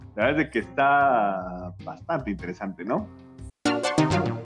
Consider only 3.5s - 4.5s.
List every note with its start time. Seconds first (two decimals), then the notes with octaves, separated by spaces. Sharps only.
3.65 A#2 D4 F#4 F6
3.83 C5 D5 F#5 A5 C6 C#6
3.98 C3 D#3 D#4
4.10 G2 D#3 F#3 F4 F5
4.26 A#2